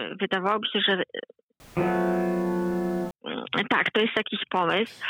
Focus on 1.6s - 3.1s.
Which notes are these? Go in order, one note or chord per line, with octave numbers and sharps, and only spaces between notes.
F3 F#3 A3 B3